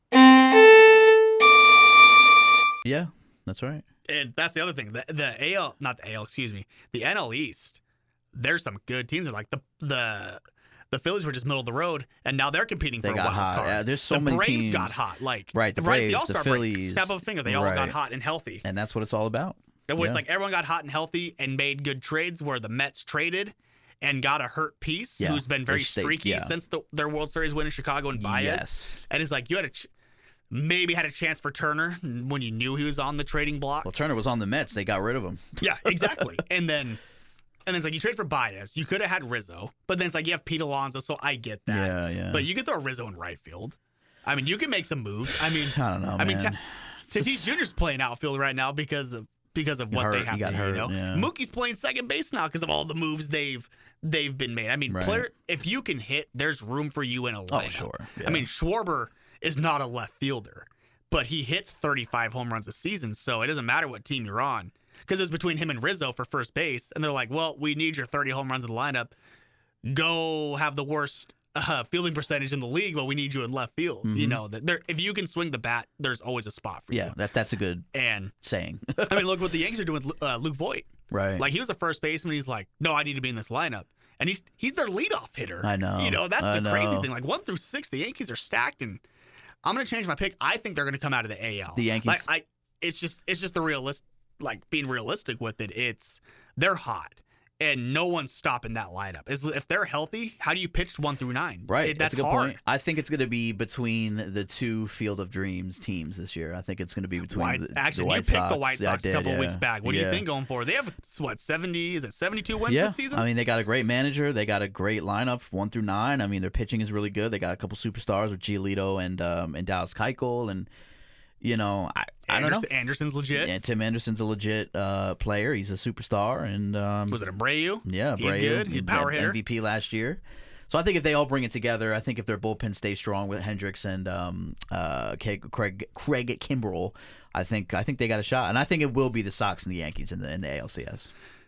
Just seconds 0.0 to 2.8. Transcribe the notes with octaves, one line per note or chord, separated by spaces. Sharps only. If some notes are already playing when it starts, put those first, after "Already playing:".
C4
A4
D6